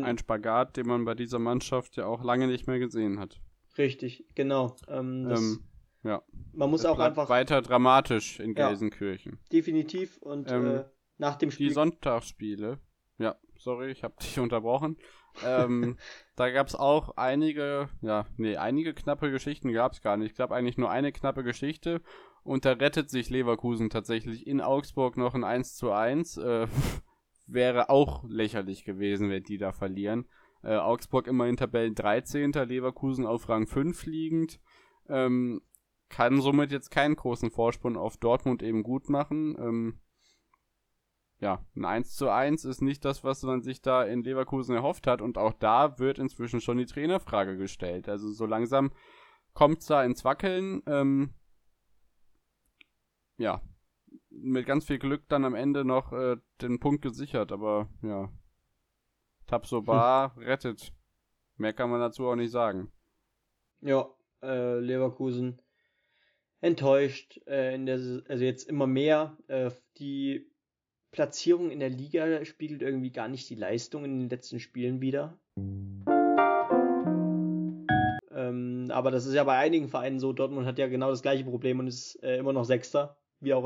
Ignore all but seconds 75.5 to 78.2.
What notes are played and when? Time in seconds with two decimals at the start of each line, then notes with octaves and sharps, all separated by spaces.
75.57 G2
76.07 D4 F4 A4 F5
76.38 G4 D#5 F5 A#5 D6
76.70 B3 C4 F4 C5
77.04 F3 D#4
77.89 C#2 G2 A#2 D#4 F#5 G#6